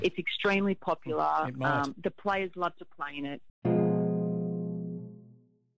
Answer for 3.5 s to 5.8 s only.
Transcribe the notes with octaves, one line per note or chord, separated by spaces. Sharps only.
B2 F3 G#3 F4